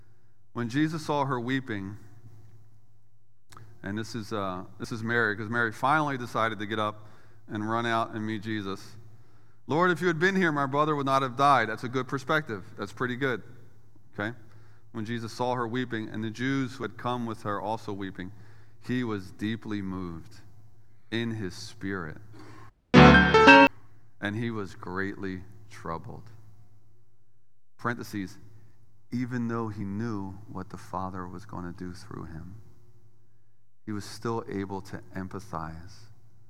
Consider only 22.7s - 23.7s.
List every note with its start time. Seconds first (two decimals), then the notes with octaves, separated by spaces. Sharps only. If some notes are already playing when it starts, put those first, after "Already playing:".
22.94 D2 D3 F#3 B3
23.14 G6
23.34 A4
23.47 C#4 A#5 G6 E7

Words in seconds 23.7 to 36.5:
and he was greatly troubled. Parentheses, even though he knew what the Father was going to do through him, he was still able to empathize